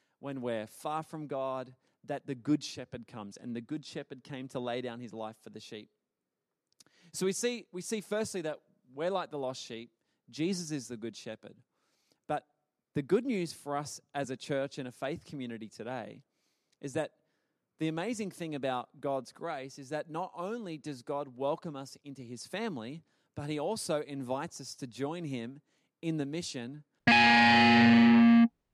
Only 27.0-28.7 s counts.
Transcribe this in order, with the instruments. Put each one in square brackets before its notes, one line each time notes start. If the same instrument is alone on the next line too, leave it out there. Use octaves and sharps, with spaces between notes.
[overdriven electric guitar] A#3 G#5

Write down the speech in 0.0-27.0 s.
when we're far from God, that the good shepherd comes, and the good shepherd came to lay down his life for the sheep. So we see, we see firstly that we're like the lost sheep, Jesus is the good shepherd. But the good news for us as a church and a faith community today is that the amazing thing about God's grace is that not only does God welcome us into his family, but he also invites us to join him in the mission